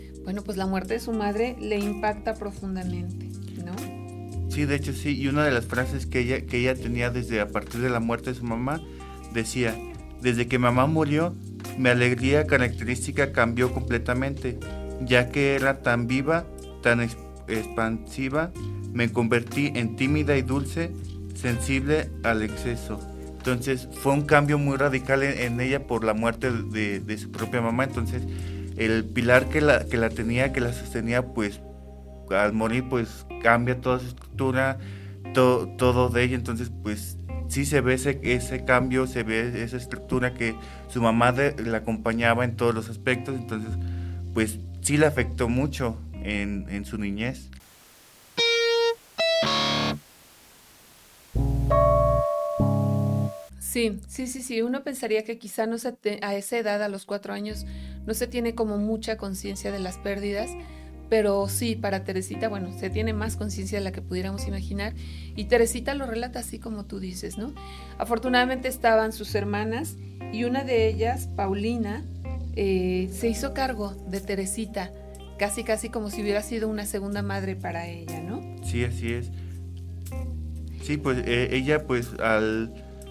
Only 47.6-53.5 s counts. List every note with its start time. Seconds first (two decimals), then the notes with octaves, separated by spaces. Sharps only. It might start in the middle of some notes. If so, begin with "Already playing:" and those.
48.39 A#4
49.19 E5
49.43 D2 C#5
51.35 A#1 C#3
51.70 D5 E5 C#6
52.60 G#2 C#3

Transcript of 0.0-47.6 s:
bueno, pues la muerte de su madre le impacta profundamente. Sí, de hecho sí, y una de las frases que ella, que ella tenía desde a partir de la muerte de su mamá decía, desde que mamá murió, mi alegría característica cambió completamente, ya que era tan viva, tan expansiva, me convertí en tímida y dulce, sensible al exceso. Entonces fue un cambio muy radical en, ella por la muerte de, de, su propia mamá. Entonces el pilar que la, que la tenía, que la sostenía, pues al morir pues cambia toda su estructura, todo de ella, entonces pues sí se ve ese, ese cambio, se ve esa estructura que su mamá le acompañaba en todos los aspectos, entonces pues sí le afectó mucho en, en su niñez.